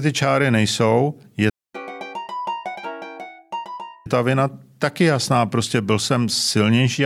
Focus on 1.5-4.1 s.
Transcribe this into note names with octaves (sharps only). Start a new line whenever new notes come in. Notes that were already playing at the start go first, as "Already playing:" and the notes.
C#4 G4 B4 G5
F#5
G5
A#5
B5
A#5
F#5
G5
C#4 E4 A#4 A#5
G5
F#5
A#5
B5
A#5